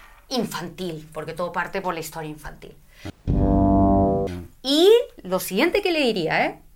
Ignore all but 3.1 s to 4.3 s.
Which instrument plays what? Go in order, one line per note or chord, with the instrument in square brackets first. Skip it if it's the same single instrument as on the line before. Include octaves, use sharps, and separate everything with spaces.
[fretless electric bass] F#1 B1 E2 [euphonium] G2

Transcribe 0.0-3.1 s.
infantil, porque todo parte por la historia infantil.